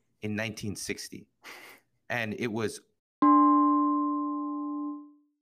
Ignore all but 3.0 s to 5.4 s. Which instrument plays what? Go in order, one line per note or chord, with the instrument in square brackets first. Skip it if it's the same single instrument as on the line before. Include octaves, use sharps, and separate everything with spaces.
[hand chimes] D4 C6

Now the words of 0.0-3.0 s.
in 1960. And it was